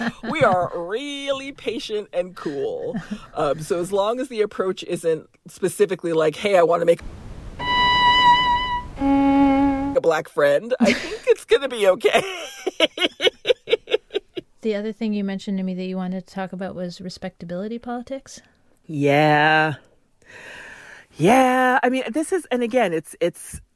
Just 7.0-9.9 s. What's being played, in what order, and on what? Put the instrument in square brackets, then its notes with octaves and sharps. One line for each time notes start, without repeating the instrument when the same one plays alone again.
[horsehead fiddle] B5
C#4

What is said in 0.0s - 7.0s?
we are really patient and cool. Um, so as long as the approach isn't specifically like, "Hey, I want to make